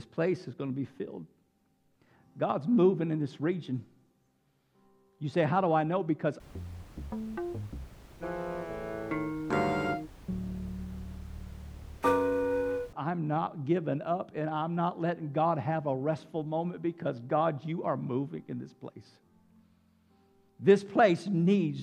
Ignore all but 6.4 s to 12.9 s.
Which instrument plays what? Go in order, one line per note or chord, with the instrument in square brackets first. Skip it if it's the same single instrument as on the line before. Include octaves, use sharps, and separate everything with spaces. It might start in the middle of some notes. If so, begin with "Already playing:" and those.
[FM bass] F2
C#2
A3
F4
G#2
C2
[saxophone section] E2 E3 [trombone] F3
[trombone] A2
[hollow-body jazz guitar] D#3
[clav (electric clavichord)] D2 G2 [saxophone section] D3 A#4 F5 [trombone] F#3
[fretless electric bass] D1 F#3
[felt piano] F#2 A#5 D6 [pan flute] B4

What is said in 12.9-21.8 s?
I'm not giving up and I'm not letting God have a restful moment because, God, you are moving in this place. This place needs